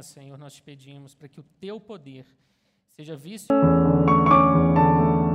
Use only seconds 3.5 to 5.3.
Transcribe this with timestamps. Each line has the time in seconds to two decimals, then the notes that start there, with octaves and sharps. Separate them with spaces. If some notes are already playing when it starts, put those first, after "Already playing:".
Already playing: A3 C#4 E6
3.62 E2
3.85 D3
4.08 A3 C#6
4.26 C#6
4.31 C#4 D6
4.54 E2
4.76 D3 A5
4.99 A3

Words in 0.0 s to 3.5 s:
Senhor, nós te pedimos para que o teu poder seja visto